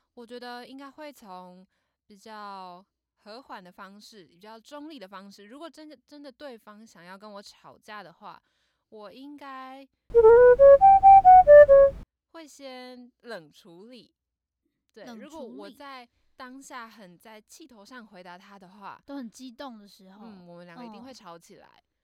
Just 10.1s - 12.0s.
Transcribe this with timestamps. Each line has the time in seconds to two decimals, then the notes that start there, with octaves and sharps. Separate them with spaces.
10.15 A#4
10.22 A4
10.29 A#4
10.37 B4
10.59 C#5
10.81 G5
11.03 G5
11.24 F#5
11.47 D5
11.69 C#5